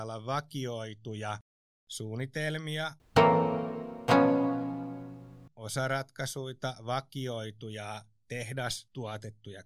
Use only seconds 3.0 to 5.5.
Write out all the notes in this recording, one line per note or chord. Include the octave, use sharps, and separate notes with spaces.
E3 F#3 A#3 C4 A4 A#4
B2 F3 F#3 B3 C#4